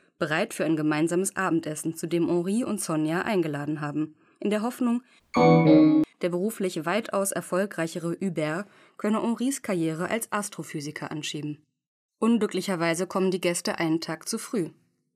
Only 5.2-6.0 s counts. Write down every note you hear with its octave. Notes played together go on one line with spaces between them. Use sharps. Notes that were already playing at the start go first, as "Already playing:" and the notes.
E3 B3 D4 C#6 D6 C#7
D#3 C#4 D#4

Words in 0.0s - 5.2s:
bereit für ein gemeinsames Abendessen, zu dem Henri und Sonja eingeladen haben, in der Hoffnung,